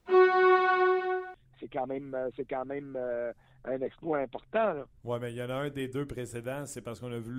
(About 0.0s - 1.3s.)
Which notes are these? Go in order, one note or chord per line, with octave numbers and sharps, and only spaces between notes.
F#4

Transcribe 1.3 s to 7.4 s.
C'est quand même, euh, c'est quand même euh, un exploit important. Ouais, mais il y en a un des deux précédents, c'est parce qu'on a voulu